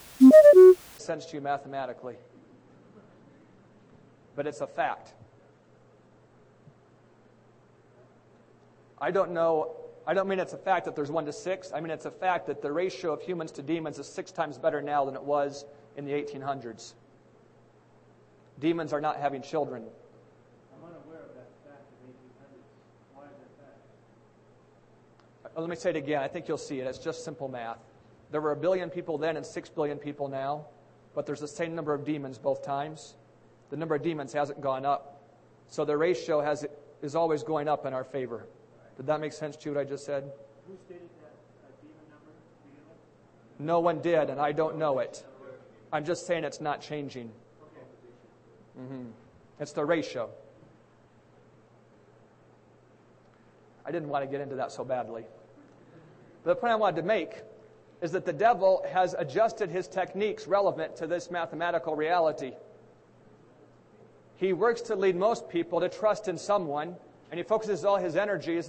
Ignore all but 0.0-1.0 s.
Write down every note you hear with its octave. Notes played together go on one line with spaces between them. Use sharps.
C4
D#5
D5
F#4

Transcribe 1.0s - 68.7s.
sense to you mathematically, but it's a fact. I don't know I don't mean it's a fact that there's one to six. I mean it's a fact that the ratio of humans to demons is six times better now than it was in the 1800s. Demons are not having children. I'm unaware of that fact in 1800s. Why is that fact? Uh, let me say it again. I think you'll see it. It's just simple math. There were a billion people then and six billion people now, but there's the same number of demons both times. The number of demons hasn't gone up. So the ratio has, is always going up in our favor. Did that make sense to you what I just said? Who stated that uh, demon number No one did, and I don't know it. I'm just saying it's not changing. Mm-hmm. It's the ratio. I didn't want to get into that so badly. But the point I wanted to make is that the devil has adjusted his techniques relevant to this mathematical reality. He works to lead most people to trust in someone and he focuses all his energies